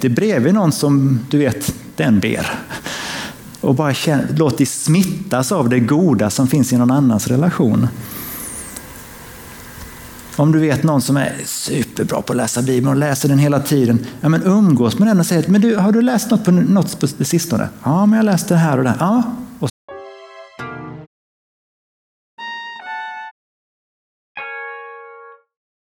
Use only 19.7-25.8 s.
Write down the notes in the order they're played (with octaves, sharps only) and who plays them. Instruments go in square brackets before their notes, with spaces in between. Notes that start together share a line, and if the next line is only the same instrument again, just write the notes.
[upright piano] G4 C#5 [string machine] E5 C6
[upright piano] F1 F6 B6 [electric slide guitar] B2 [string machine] D#3 [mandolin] A#3
[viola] A#5
F#5 A5
[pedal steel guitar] A#4 C#5 G#5